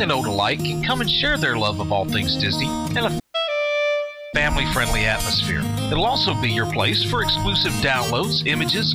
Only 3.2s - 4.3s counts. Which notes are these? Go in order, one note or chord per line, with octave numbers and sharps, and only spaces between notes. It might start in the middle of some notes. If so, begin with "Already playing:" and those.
E5
D5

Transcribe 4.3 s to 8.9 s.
family friendly atmosphere. It'll also be your place for exclusive downloads, images,